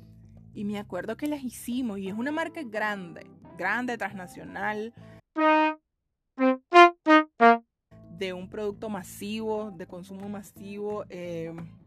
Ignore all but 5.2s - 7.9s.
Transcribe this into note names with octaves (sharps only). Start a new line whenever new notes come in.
D#4
C4
F4
D#4
A#3